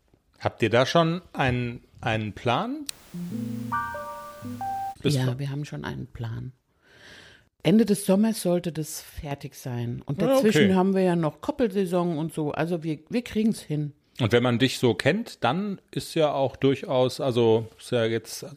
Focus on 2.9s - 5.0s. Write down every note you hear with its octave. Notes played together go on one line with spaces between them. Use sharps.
F3
A#2 A3 B3
E2 A#5 D6 F#6 G6
D5
G#2 B3
G5